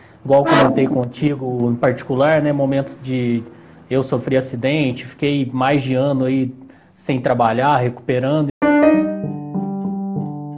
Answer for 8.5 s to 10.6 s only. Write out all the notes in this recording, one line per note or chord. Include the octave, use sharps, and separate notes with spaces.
D4 D5
D#4 D#5
G3
D3
G3
G3
D3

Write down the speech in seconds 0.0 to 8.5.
igual comentei contigo em particular, né? Momentos de eu sofri acidente, fiquei mais de ano aí sem trabalhar, recuperando.